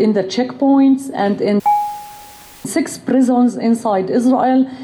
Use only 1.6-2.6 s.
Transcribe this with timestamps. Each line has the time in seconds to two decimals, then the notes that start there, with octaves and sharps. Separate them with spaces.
1.66 G#5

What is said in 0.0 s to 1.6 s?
in the checkpoints and in